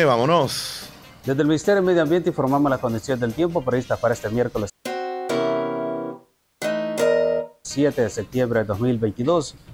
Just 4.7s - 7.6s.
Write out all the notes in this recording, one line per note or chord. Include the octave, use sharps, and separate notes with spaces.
C4 F#4
C3 E3 B3 C#4 E4 A#4
E3 A3 D#4
E2 A#4 D#5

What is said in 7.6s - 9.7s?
7 de septiembre de 2022.